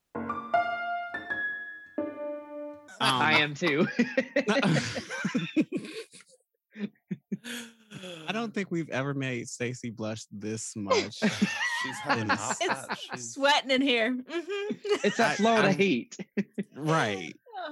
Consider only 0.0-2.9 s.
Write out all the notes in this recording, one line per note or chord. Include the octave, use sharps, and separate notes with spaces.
F#1
D6
F5
A6
G#6
D4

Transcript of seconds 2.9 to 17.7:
Um, I am too. I don't think we've ever made Stacy blush this much. She's having hot She's... sweating in here. Mm-hmm. It's that Florida I, heat. right.